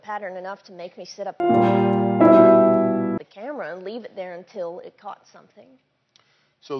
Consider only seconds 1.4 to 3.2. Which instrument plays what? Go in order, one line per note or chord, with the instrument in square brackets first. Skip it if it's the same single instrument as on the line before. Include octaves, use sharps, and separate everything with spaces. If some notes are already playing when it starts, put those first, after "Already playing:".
Already playing: [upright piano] F4 F5
A#2 G3
B2 G3 E4 E5